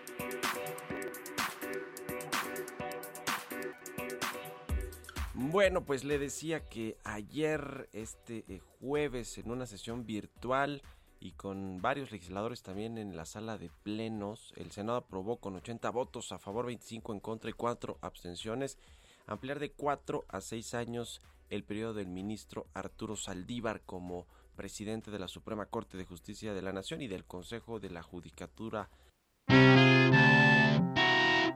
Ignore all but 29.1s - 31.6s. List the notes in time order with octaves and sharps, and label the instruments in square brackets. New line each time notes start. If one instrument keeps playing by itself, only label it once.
[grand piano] C3 [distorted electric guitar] G3 [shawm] C#4
[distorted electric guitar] F4 [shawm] G#4
[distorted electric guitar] D2 [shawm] A5
[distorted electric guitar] E4 F#4 [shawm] A#5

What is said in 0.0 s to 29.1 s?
Bueno, pues le decía que ayer, este eh, jueves, en una sesión virtual y con varios legisladores también en la sala de plenos, el Senado aprobó con 80 votos a favor, 25 en contra y 4 abstenciones, ampliar de 4 a 6 años el periodo del ministro Arturo Saldívar como presidente de la Suprema Corte de Justicia de la Nación y del Consejo de la Judicatura